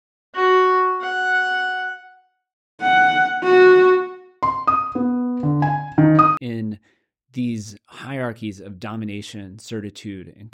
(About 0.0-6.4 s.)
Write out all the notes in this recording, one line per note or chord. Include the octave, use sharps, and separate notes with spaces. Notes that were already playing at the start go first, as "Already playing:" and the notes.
F#4
F#5
F#5
F#4
C6
D#6
B3
D3
G#5
D#3
D#6